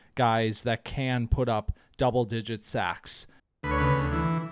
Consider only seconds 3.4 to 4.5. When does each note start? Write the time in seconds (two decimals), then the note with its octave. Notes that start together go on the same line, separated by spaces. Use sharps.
3.63 D2 B4
3.71 C#5
3.78 C#3 B4
3.97 D2
4.12 E3